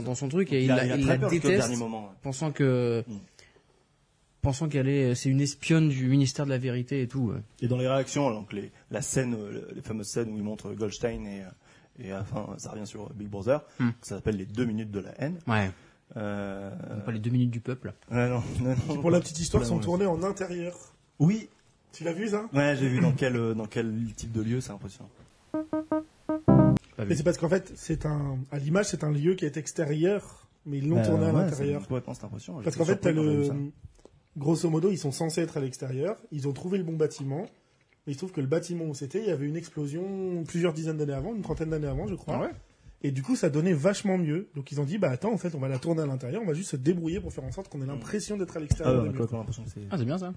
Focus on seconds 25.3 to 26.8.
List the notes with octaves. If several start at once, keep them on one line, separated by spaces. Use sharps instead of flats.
D#4
D#4
D#4
D#4
C#2 C3 D#3 G3 E4
D#4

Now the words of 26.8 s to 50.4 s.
Mais c'est parce qu'en fait, c'est un, à l'image, c'est un lieu qui est extérieur, mais ils l'ont Bah, tourné à ouais, l'intérieur. c'est Complètement, c'est impressionnant. Parce qu'en fait, t'as le, grosso modo, ils sont censés être à l'extérieur. Ils ont trouvé le bon bâtiment. Mais il se trouve que le bâtiment où c'était, il y avait une explosion plusieurs dizaines d'années avant, une trentaine d'années avant, je crois. Ah ouais? Et du coup, ça donnait vachement mieux. Donc ils ont dit, bah attends, en fait, on va la tourner à l'intérieur, on va juste se débrouiller pour faire en sorte qu'on ait l'impression d'être à Ah, l'extérieur. ouais, des on a murs. complètement l'impression que c'est. Ah, c'est bien ça.